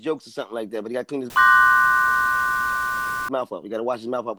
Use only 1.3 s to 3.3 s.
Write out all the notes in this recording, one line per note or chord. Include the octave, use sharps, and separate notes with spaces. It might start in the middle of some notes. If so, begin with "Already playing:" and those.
C6 D6 F#6 G6 A#6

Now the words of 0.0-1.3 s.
jokes or something like that, but he got to clean his